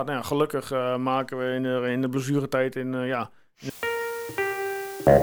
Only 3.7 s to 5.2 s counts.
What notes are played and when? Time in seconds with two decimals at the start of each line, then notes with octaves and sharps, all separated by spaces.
3.83 A#4
4.38 G4
5.07 C#2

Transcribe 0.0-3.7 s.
Ja. Nou ja, gelukkig eh, maken we in de, in de blessuretijd in, eh, ja, in